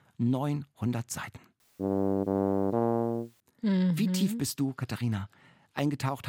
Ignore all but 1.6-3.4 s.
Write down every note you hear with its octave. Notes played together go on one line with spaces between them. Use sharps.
G2
G2
A#2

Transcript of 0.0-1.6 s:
900 Seiten.